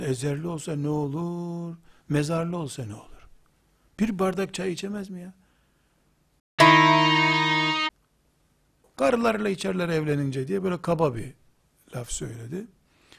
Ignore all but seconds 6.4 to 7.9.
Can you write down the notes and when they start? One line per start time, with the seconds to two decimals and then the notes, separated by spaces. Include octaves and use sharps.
6.60 D#3 D#4 E4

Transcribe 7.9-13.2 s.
Karılarla içerler evlenince diye böyle kaba bir laf söyledi.